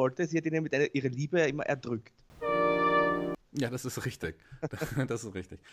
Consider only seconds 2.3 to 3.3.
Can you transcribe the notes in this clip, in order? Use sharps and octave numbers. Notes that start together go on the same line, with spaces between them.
D#2 D3 F3 A#4 D5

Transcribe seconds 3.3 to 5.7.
Ja, das ist richtig. das ist richtig.